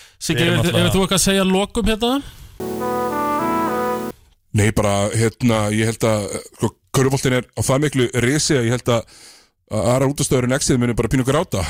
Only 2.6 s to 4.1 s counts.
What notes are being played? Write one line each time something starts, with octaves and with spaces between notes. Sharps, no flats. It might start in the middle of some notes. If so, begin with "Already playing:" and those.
Already playing: E2 B2 F#3 A3 F#4
B3
D4
E2 B2 F#3 A3 E4 F#4
B3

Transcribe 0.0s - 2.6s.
Hefur alltaf- hefur þú eitthvað að segja lokum hérna?